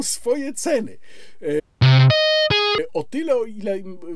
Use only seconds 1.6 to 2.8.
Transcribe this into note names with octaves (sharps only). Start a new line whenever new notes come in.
C3
D#5
G#4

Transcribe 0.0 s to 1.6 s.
swoje ceny e,